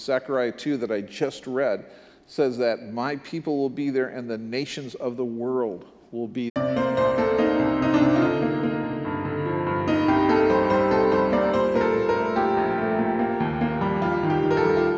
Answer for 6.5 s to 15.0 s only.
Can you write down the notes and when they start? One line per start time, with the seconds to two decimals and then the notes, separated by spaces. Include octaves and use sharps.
6.56 C3 D5
6.76 A#3 C5
6.97 C2 C5
7.18 A#3 A4
7.38 A#3 D#4
7.59 C2
7.80 C3 D#4
7.94 D4
8.01 C3
8.16 F4
8.22 D3 D#4
8.42 A#3
8.63 A#3
8.84 D3
9.05 G2
9.25 D3
9.46 F3
9.67 G2
9.87 A#3 D#4
10.08 C2 G4
10.29 A#3 A4
10.50 G3 C5
10.70 G3 C5
10.91 C2 A4
11.12 G3 C5
11.32 A#3 D5
11.53 A#2 C5
11.74 A#2 A#4
11.81 A4
11.95 A#2
12.09 A#4
12.16 A3
12.36 A#2 G4
12.57 A#1
12.78 A3
12.99 A#2
13.19 A#3
13.40 D#2
13.61 A#3
13.81 G3
14.02 G3 F4
14.23 D#3
14.30 G4
14.43 D#3
14.51 A#4
14.57 A4
14.64 G3
14.77 F4